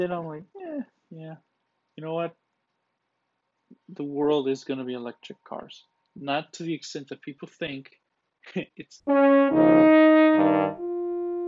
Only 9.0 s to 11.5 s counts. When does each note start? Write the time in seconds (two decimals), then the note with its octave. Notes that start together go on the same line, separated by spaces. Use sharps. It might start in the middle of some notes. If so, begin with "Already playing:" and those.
9.09 C#4
9.51 D#2 C#3 F3 D#4
10.36 G2 D#3
10.80 F4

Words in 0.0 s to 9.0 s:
then I'm like, yeah, yeah. You know what? The world is going to be electric cars. Not to the extent that people think. it's